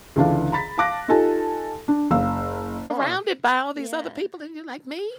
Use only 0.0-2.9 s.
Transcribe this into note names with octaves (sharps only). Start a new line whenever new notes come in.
C#2 D3 E3 D4 F5
A#5 B5 A6 B6
F5 A5 D6 F#6 A#6
D#4 F4 G4 A4 G#5 A5
D4
F#1 F5 E6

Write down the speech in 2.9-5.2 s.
surrounded by all these other people, and you're like me.